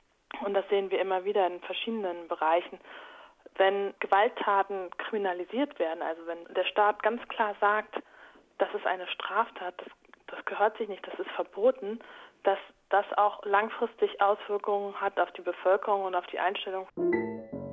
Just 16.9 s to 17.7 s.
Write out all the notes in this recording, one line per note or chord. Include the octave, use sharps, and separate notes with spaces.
F3 E4 F4
A2 G4 A#4 A5 B6
C#5
F#1